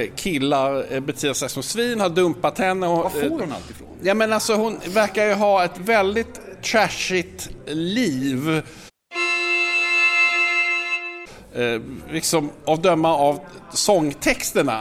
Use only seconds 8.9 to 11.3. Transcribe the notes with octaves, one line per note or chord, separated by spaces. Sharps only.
F4 E6